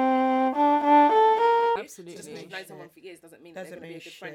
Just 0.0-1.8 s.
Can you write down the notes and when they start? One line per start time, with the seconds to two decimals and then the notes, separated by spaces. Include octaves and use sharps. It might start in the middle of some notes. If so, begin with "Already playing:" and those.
Already playing: C4
0.56 D4
0.84 D4
1.13 A4
1.41 A#4